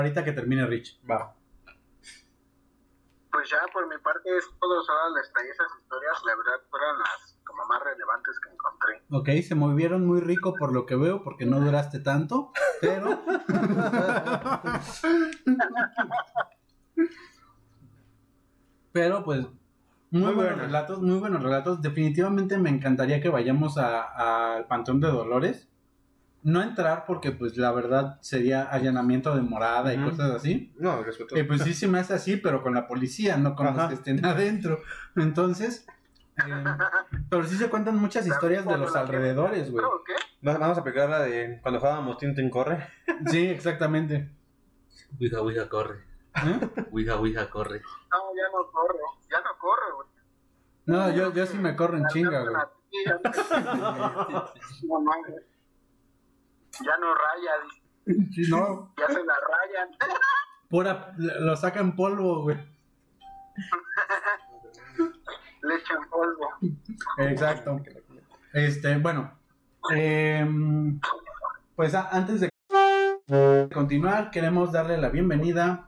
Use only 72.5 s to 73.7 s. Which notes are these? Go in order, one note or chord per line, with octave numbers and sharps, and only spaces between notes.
G4
C#3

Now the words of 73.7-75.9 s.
continuar, queremos darle la bienvenida